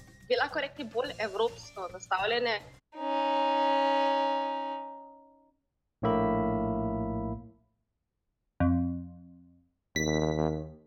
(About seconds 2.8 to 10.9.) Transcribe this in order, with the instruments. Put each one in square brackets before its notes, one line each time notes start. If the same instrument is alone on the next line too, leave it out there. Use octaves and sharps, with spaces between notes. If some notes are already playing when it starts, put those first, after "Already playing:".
[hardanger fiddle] C#4 D#4
[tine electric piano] A#1 A2 A#3 E5 B5
[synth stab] F2
[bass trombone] D#2 [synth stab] B6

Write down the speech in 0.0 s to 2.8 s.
bi lahko rekli, bolj evropsko nastavljene.